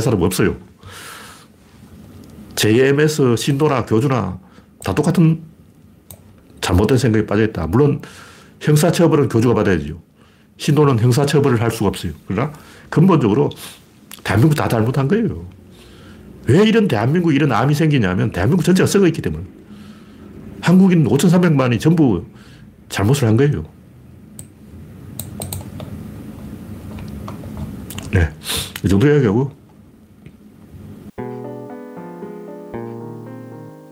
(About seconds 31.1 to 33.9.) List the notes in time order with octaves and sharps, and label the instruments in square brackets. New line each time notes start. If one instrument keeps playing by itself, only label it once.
[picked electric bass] B2 [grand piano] G#3
[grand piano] D4
B3
F3
G#3
D4
[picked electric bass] A#2 [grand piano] G#3
[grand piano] D#3
C4
D#3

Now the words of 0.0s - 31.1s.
사람 없어요. JMS, 신도나 교주나 다 똑같은 잘못된 생각에 빠져있다. 물론 형사처벌은 교주가 받아야죠. 신도는 형사처벌을 할 수가 없어요. 그러나 근본적으로 대한민국 다 잘못한 거예요. 왜 이런 대한민국 이런 암이 생기냐면 대한민국 전체가 썩어 있기 때문에. 한국인 5,300만이 전부 잘못을 한 거예요. 네. 이 정도 이야기하고